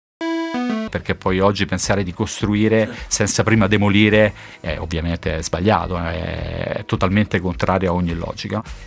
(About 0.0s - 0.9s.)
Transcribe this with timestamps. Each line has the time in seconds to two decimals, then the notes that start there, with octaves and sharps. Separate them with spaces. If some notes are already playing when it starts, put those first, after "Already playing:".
0.21 E4
0.54 B3
0.70 A3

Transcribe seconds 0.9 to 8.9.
perché poi oggi pensare di costruire senza prima demolire è ovviamente sbagliato, è totalmente contrario a ogni logica.